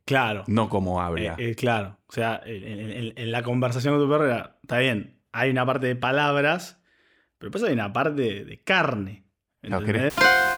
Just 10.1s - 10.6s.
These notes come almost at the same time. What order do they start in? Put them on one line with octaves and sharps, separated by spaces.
F4 C5 F#5